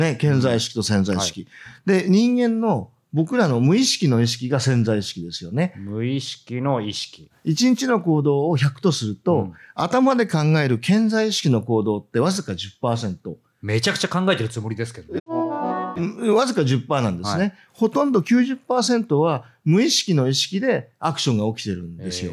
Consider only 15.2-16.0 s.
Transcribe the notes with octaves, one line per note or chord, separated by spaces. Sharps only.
B2 E4
D4
F#3 B3
F#4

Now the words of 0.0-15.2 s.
ね、潜在意識と潜在意識。で、人間の僕らの無意識の意識が潜在意識ですよね。無意識の意識。一日の行動を100とすると、うん頭で考える潜在意識の行動ってわずか10%。めちゃくちゃ考えてるつもりですけどね。